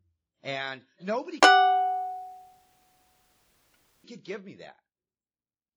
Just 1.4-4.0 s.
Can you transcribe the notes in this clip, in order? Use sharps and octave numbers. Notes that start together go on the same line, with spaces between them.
G4 F#5